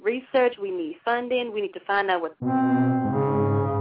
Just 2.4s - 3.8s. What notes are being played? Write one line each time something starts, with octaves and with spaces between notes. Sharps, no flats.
B2 C4
G#2 C#3